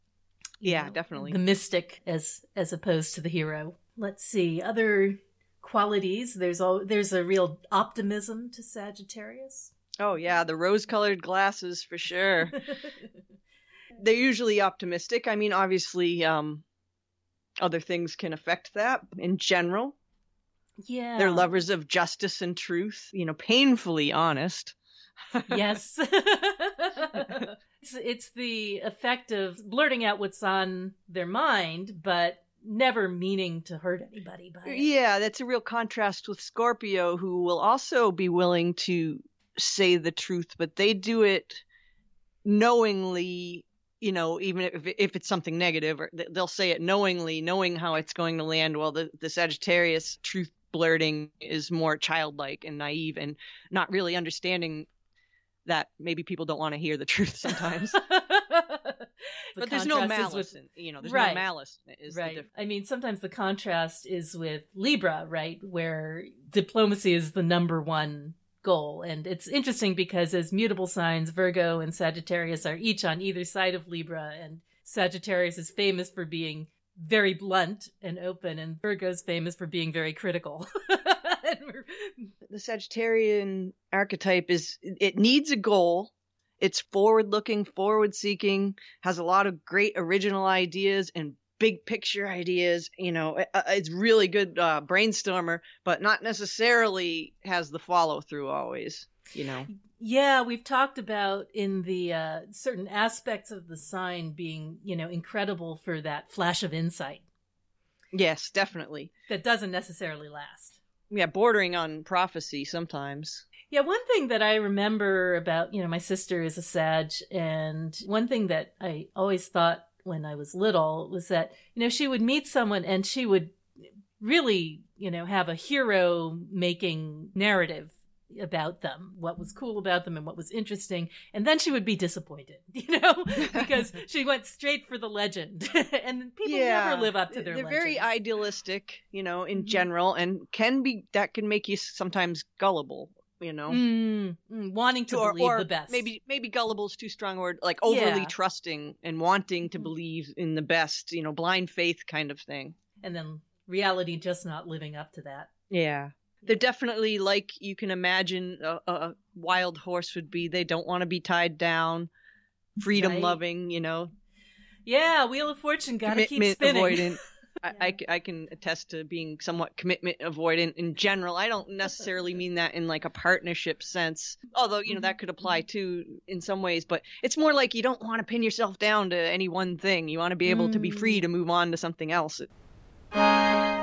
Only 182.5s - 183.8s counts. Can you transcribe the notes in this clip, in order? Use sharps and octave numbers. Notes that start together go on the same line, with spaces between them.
G#3 C#4 D#5 G#5 A#5 G6 C7